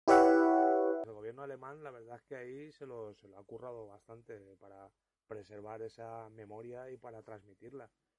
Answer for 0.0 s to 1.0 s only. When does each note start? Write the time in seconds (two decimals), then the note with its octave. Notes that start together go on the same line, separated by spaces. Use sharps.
0.08 E4 G4 B4 C#5 E5 F#5